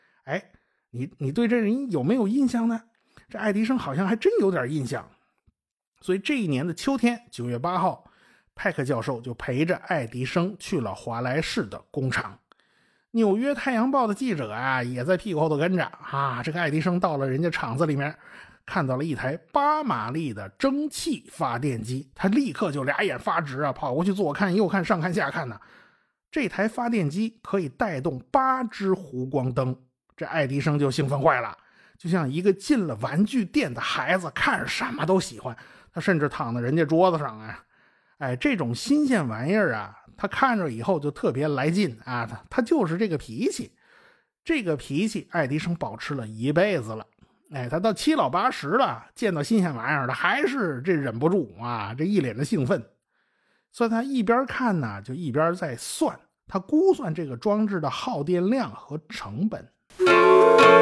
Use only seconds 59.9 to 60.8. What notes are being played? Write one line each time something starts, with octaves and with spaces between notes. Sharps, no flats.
F#4
F3 A3 C#4 F4
F#4
A#4
F3 A3 C#4